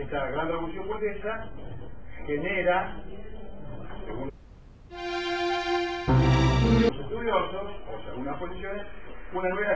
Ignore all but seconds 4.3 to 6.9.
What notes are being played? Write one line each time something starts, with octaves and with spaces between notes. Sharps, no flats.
F4 G5
B1 C3 E4 A#5 D6
A3 A#3 A#4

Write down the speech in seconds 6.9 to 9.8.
los estudiosos o según las posiciones, una nueva